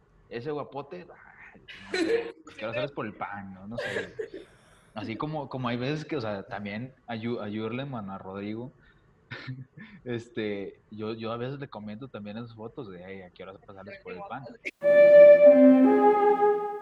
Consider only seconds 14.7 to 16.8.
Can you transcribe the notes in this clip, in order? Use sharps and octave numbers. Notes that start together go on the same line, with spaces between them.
D5
C4
G#4